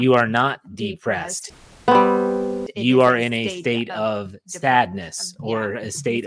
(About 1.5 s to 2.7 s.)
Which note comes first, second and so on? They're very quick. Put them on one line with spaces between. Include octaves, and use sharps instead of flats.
B3 C4 G3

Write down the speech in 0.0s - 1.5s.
You are not depressed.